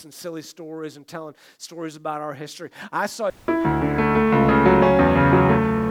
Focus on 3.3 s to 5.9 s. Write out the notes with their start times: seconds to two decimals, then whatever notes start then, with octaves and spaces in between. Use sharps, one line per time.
3.48 E4
3.65 D2
3.82 D3
3.98 A3
4.15 A3
4.32 C#2
4.49 C#3
4.66 F#3
4.82 C#4
4.99 E2
5.15 C#3
5.33 F#3
5.49 A3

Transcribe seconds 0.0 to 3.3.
and silly stories and telling stories about our history. I saw